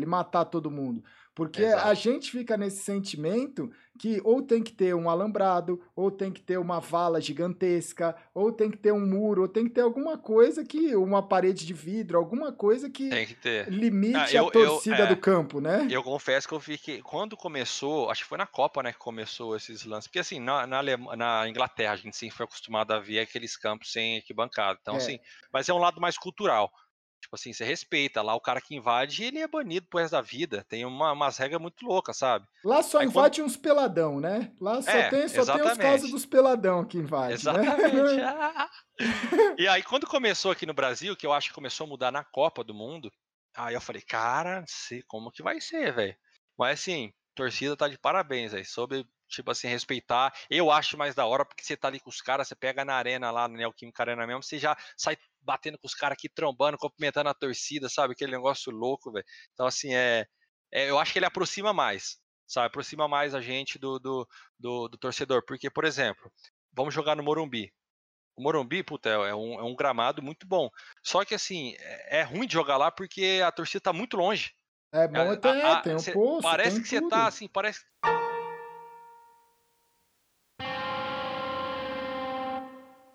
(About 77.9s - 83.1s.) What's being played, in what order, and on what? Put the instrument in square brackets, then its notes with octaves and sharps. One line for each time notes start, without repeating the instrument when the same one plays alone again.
[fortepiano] A#4 A5 A#5 D6
[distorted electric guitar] C4 C#4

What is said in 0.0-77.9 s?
E matar todo mundo? Porque Exato. a gente fica nesse sentimento que ou tem que ter um alambrado, ou tem que ter uma vala gigantesca, ou tem que ter um muro, ou tem que ter alguma coisa que. uma parede de vidro, alguma coisa que, que limite ah, eu, a torcida eu, é, do campo, né? Eu confesso que eu fiquei. Quando começou, acho que foi na Copa, né, que começou esses lances. Porque assim, na, na, na Inglaterra, a gente sim foi acostumado a ver aqueles campos sem arquibancada. Então, é. assim, mas é um lado mais cultural. Tipo assim, você respeita. Lá o cara que invade, ele é banido pro resto da vida. Tem uma, umas regras muito loucas, sabe? Lá só aí, invade quando... uns peladão, né? Lá só, é, tem, só tem os casos dos peladão que invade. Né? Exatamente. Né? e aí, quando começou aqui no Brasil, que eu acho que começou a mudar na Copa do Mundo, aí eu falei, cara, sei como que vai ser, velho. Mas assim, torcida tá de parabéns aí. Soube tipo assim, respeitar. Eu acho mais da hora, porque você tá ali com os caras, você pega na arena lá, no Neoquímica Arena mesmo, você já sai batendo com os caras aqui, trombando, cumprimentando a torcida, sabe? Aquele negócio louco, velho. Então, assim, é, é, Eu acho que ele aproxima mais, sabe? Aproxima mais a gente do, do, do, do torcedor. Porque, por exemplo, vamos jogar no Morumbi. O Morumbi, puta, é um, é um gramado muito bom. Só que, assim, é, é ruim de jogar lá porque a torcida tá muito longe. É bom até, a, a, tem um cê, poço, Parece que você tá assim, parece